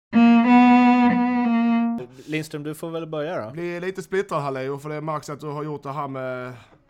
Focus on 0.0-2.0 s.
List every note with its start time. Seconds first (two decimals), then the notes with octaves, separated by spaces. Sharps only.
0.14 A#3
0.47 B3
1.12 B3
1.45 A#3